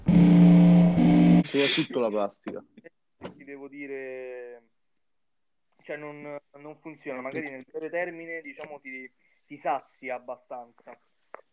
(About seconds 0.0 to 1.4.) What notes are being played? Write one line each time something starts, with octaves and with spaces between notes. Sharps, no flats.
F3 G#3 D4
F3 B3 D4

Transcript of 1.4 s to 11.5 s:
Soprattutto la plastica. ti devo dire, cioè non, non funziona, magari nel breve termine diciamo ti, ti sazia abbastanza.